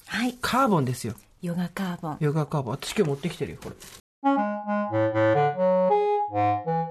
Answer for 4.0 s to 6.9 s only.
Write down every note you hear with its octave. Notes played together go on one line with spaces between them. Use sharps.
C#4
G#3
G#3
A2
A2
D3
F#3
G#4
G#2
E3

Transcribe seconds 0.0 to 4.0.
はい。カーボンですよ。ヨガカーボン。ヨガカーボン。私今日持ってきてるよ、これ。